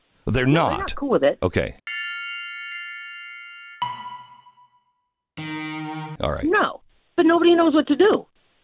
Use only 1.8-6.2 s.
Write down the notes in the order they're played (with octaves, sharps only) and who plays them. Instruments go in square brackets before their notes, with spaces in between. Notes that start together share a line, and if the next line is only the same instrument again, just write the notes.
[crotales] F6 A6 C7 C#7 F7
C7
[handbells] B5
[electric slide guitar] D#3